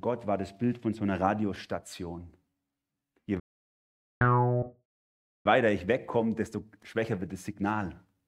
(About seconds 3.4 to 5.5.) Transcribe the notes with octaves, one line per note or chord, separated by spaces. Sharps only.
B2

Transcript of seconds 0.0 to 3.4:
Gott, war das Bild von so einer Radiostation. Je